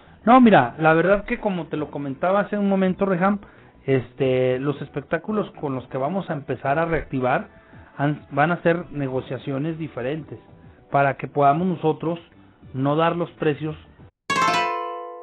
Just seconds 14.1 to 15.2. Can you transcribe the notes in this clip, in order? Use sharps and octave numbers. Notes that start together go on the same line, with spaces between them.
C#5
C5
A4
F4
B4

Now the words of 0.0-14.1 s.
no, mira, la verdad que como te lo comentaba hace un momento, Reham, este, los espectáculos con los que vamos a empezar a reactivar han- van a ser negociaciones diferentes para que podamos nosotros no dar los precios